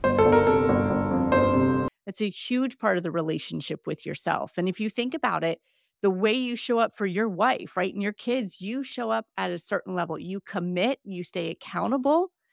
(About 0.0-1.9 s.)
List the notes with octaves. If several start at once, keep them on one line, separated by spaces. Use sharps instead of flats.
G1 C5
A4
G1
A#4
C3 A4
G1
G1
F2
G1 C5
C3